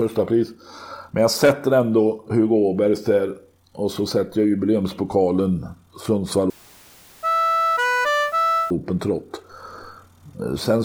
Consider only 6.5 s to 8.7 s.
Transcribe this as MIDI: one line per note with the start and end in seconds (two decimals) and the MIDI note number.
7.24 7.76 76
7.78 8.03 71
8.05 8.25 74
8.33 8.67 76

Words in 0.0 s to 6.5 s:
första pris. Men jag sätter ändå Hugo Åbergs där och så sätter jag jubileumspokalen Sundsvall